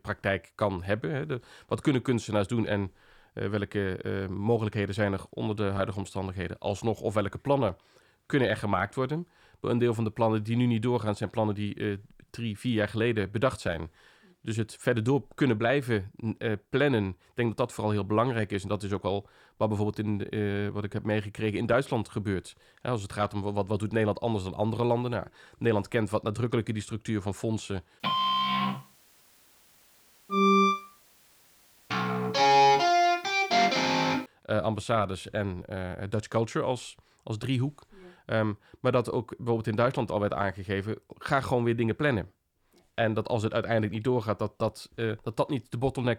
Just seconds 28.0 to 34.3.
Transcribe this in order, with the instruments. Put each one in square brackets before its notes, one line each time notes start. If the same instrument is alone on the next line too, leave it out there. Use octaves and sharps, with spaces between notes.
[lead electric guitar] C2 C6
[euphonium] G3 [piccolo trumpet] D6
[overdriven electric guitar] B1
C#4 G#4
F4
G4
G3 F4
C4 D#4